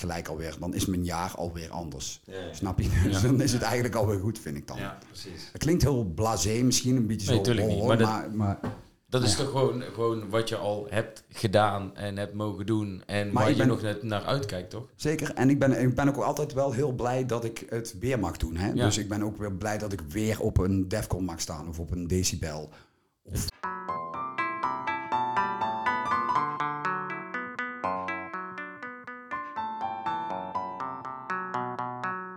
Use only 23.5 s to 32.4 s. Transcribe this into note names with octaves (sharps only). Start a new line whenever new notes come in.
F#3 B5
E2 C6
C3 D6
E4 C6
C3 B5
E4 A5
B2 A5
G3 B5
A2 A5
B3 B5
D6
B3 C6
B5
D3 C6
D3
F#3
E4
B3
B3
F#2 C6
E4
F#3
D4
B3
B3
D4 C6
A3 A5
A2 G5
E3 A5
F#2
F#2 B5
C3
C3
F#3
B2
B2
F#3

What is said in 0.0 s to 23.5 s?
gelijk alweer, dan is mijn jaar alweer anders. Snap je? Dus dan is het eigenlijk alweer goed, vind ik dan. precies. Het klinkt heel blasé misschien, een beetje Nee, zo. tuurlijk niet, maar dat- maar, maar Dat is toch gewoon, gewoon wat je al hebt gedaan en hebt mogen doen. En Maar waar je nog net naar uitkijkt, toch? Zeker. En ik ben, ik ben ook altijd wel heel blij dat ik het weer mag doen. Hè? Ja. Dus ik ben ook weer blij dat ik weer op een Defcon mag staan. Of op een Decibel. Of